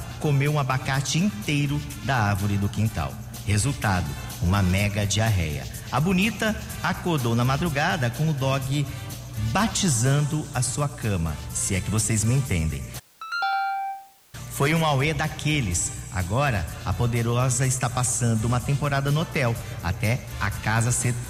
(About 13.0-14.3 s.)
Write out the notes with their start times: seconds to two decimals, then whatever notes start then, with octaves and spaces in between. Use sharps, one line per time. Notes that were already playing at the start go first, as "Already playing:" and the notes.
13.21 E6
13.32 F6
13.42 G5
13.53 G5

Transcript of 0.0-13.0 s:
comeu um abacate inteiro da árvore do quintal. Resultado, uma mega diarreia. A bonita acordou na madrugada com o dog batizando a sua cama, se é que vocês me entendem.